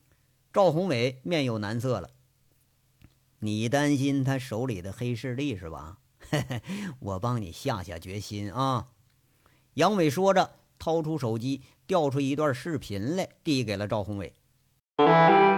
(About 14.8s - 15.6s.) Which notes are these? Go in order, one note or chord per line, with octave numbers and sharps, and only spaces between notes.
D3
E3
G3